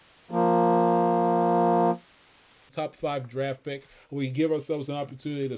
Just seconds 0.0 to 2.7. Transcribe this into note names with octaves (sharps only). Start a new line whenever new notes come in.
F3 A#3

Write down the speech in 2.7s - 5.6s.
a top five draft pick. We give ourselves an opportunity to